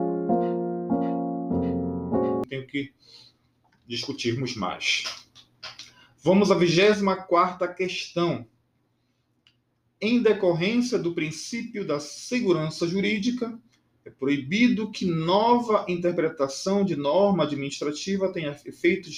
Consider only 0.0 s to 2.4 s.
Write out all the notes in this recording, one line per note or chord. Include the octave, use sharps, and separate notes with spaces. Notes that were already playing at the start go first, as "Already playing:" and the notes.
Already playing: F3 G#3 C#4 F4
F3 A#3 F4 C5
F3 A#3 C#4
F2 C3 F#3 A#3
A#2 G#3 C#4 F#4 C5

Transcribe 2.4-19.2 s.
tenho que discutirmos mais. Vamos à 24 questão. Em decorrência do princípio da segurança jurídica, é proibido que nova interpretação de norma administrativa tenha efeitos